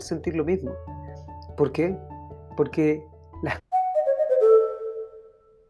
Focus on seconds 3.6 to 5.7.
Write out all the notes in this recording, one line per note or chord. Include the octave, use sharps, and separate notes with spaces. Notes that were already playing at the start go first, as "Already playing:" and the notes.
F#5
D#5
C#5
D#5
C5
A4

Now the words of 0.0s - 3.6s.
sentir lo mismo. ¿Por qué? Porque las